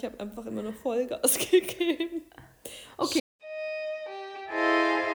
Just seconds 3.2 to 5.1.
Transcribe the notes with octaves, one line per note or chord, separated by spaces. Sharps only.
D#5
G4
E4 G#4 A4 C5 D#5 F5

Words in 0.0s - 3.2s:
habe einfach immer nur Vollgas gegeben. Okay,